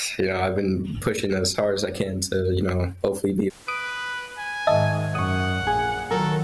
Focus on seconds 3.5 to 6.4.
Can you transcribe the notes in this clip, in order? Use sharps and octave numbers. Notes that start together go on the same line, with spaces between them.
B4 D#6 D7
G#5
G#2 D#3 D#5 E5 A5
F#2 F#5 C#6 D#6
A#1 G#4
D#3 F#3 A4 A#4